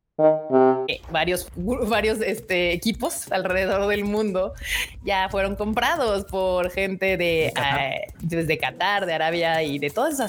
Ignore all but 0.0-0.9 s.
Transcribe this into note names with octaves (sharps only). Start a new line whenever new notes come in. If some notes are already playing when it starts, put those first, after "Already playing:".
D#3
C3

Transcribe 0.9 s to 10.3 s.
varios, varios este, equipos alrededor del mundo ya fueron comprados por gente de eh, desde Qatar, de Arabia y de toda esa